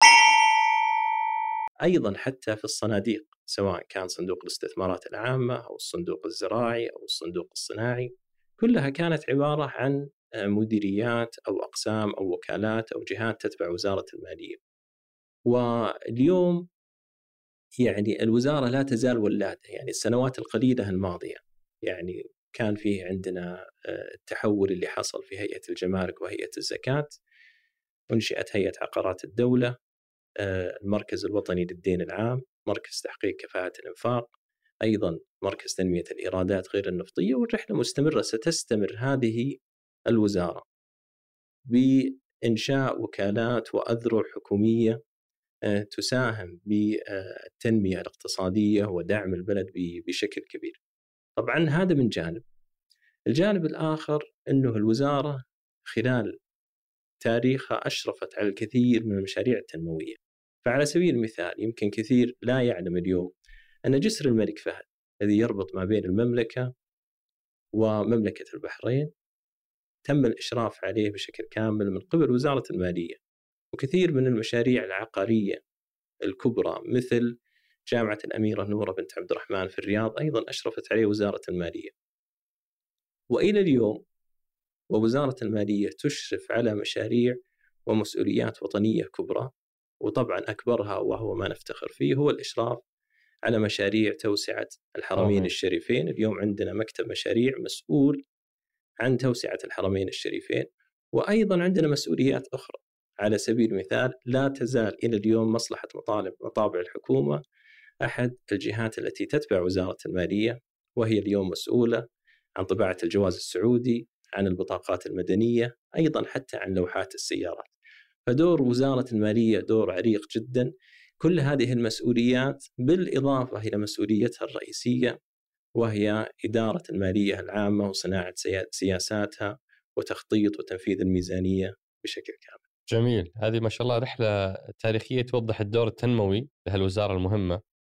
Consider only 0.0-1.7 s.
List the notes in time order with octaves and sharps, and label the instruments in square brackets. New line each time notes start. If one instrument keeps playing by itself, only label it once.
[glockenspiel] A5 A#5 B6 C#7 D7 G7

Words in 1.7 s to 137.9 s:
أيضا حتى في الصناديق سواء كان صندوق الاستثمارات العامة أو الصندوق الزراعي أو الصندوق الصناعي كلها كانت عبارة عن مديريات أو أقسام أو وكالات أو جهات تتبع وزارة المالية. واليوم يعني الوزارة لا تزال ولاده يعني السنوات القليلة الماضية يعني كان فيه عندنا آه، التحول اللي حصل في هيئة الجمارك وهيئة الزكاة أنشئت هيئة عقارات الدولة آه، المركز الوطني للدين العام مركز تحقيق كفاءه الإنفاق أيضا مركز تنمية الإيرادات غير النفطية والرحلة مستمرة ستستمر هذه الوزارة انشاء وكالات وأذرع حكومية آه، تساهم بالتنمية الاقتصادية ودعم البلد بشكل كبير. طبعا هذا من جانب. الجانب الآخر إنه الوزارة خلال تاريخها أشرفت على الكثير من المشاريع التنموية. فعلى سبيل المثال يمكن كثير لا يعلم اليوم أن جسر الملك فهد الذي يربط ما بين المملكة ومملكة البحرين تم الإشراف عليه بشكل كامل من قبل وزارة المالية. وكثير من المشاريع العقارية الكبرى مثل جامعة الأميرة نورة بنت عبد الرحمن في الرياض أيضا أشرفت عليه وزارة المالية. وإلى اليوم ووزارة المالية تشرف على مشاريع ومسؤوليات وطنية كبرى وطبعا أكبرها وهو ما نفتخر فيه هو الإشراف على مشاريع توسعة الحرمين أوه. الشريفين، اليوم عندنا مكتب مشاريع مسؤول عن توسعة الحرمين الشريفين وأيضا عندنا مسؤوليات أخرى على سبيل المثال لا تزال إلى اليوم مصلحة مطالب مطابع الحكومة أحد الجهات التي تتبع وزارة المالية وهي اليوم مسؤولة عن طباعة الجواز السعودي، عن البطاقات المدنية، أيضا حتى عن لوحات السيارات. فدور وزارة المالية دور عريق جدا كل هذه المسؤوليات بالإضافة إلى مسؤوليتها الرئيسية وهي إدارة المالية العامة وصناعة سياساتها وتخطيط وتنفيذ الميزانية بشكل كامل. جميل، هذه ما شاء الله رحلة تاريخية توضح الدور التنموي لهالوزارة المهمة.